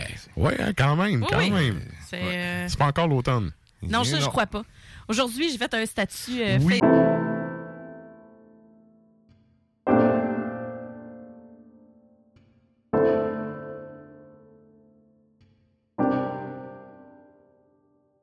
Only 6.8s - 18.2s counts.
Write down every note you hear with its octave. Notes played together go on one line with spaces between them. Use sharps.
C3 E3 A3 E4
A#2 A3 D4 G4 C5
D3 A3 E4 A4 C5
C3 G3 D4 G4 A#4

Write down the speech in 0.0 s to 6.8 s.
Oui. Ouais, hein, quand même, quand oui. même. C'est, euh, C'est pas encore l'automne. Non, ça, je crois pas. Aujourd'hui, j'ai fait un statut euh, Oui.